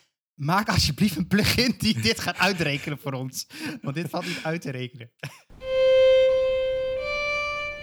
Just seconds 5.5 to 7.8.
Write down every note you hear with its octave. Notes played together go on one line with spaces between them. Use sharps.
C5
C5
D5